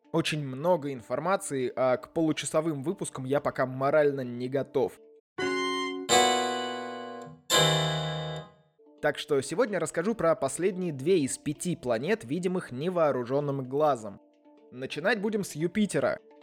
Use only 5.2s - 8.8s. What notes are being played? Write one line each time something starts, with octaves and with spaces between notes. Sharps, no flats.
C#4 F#4 A#5 C6
A#2 B3 E4 F#4 B5
D#2 E3 D4 E4 C5 A5